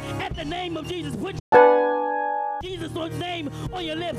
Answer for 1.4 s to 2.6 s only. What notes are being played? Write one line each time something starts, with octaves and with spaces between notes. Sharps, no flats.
D4 B4 F#5 G#5 A5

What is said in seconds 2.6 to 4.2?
Jesus' name on your lips,